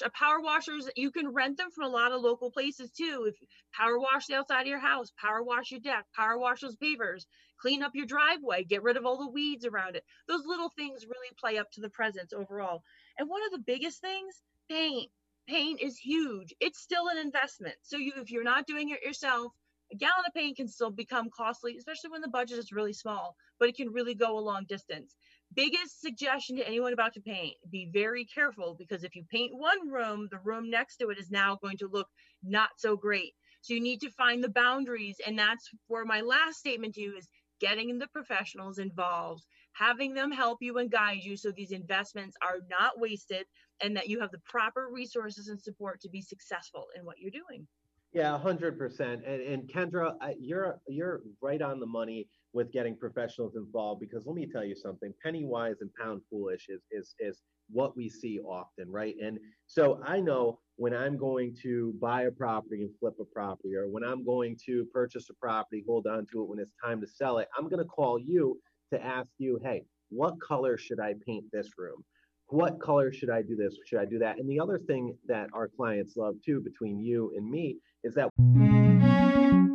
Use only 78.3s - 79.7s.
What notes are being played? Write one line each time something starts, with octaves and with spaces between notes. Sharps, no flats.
B2
G#3 C#4
B2
F#3
B3 C#4
B3
B3
F#3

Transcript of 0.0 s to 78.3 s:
A power washers, you can rent them from a lot of local places too. If power wash the outside of your house, power wash your deck, power wash those pavers, clean up your driveway, get rid of all the weeds around it. Those little things really play up to the presence overall. And one of the biggest things, paint. Paint is huge. It's still an investment. So you if you're not doing it yourself, a gallon of paint can still become costly, especially when the budget is really small, but it can really go a long distance. Biggest suggestion to anyone about to paint be very careful because if you paint one room, the room next to it is now going to look not so great. So you need to find the boundaries. And that's where my last statement to you is getting the professionals involved, having them help you and guide you so these investments are not wasted and that you have the proper resources and support to be successful in what you're doing. Yeah, hundred percent. And and Kendra, you're you're right on the money with getting professionals involved because let me tell you something. Penny wise and pound foolish is is is what we see often, right? And so I know when I'm going to buy a property and flip a property, or when I'm going to purchase a property, hold on to it when it's time to sell it, I'm gonna call you to ask you, hey, what color should I paint this room? What color should I do this? Should I do that? And the other thing that our clients love too, between you and me, is that